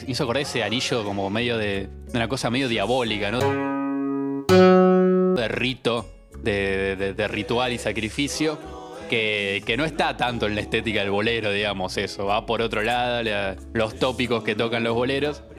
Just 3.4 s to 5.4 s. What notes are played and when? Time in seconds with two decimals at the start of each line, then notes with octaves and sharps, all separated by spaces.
3.41 C#3
4.49 F#3